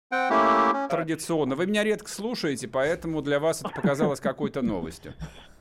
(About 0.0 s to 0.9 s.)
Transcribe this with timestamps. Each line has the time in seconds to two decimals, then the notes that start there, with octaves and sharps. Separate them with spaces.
0.12 C4 F#5 G5
0.30 A3 A#3 C#4 E4 G4
0.74 C#4